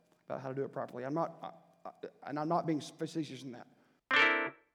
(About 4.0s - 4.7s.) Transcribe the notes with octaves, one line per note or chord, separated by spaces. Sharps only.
C4 D4 E4 A4 A#4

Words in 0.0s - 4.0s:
about how to do it properly. I'm not, I, I, and I'm not being facetious in that.